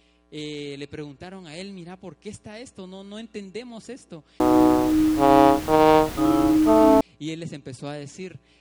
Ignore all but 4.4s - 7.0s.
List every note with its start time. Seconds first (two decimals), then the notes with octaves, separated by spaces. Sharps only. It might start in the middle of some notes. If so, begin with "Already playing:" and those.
Already playing: B2 D#4
5.19 C#3
5.68 D#3
6.17 C#3 D#4
6.25 E4
6.32 D#4
6.67 A3 D#4
6.81 C#4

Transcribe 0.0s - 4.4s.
Eh, le preguntaron a él, mira, ¿por qué está esto? No, no entendemos esto.